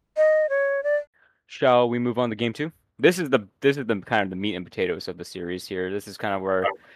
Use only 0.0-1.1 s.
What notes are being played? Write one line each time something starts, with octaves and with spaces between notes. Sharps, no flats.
D#5
C#5
D5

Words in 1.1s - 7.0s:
shall we move on to game two? This is the this is the kind of the meat and potatoes of the series here. This is kind of where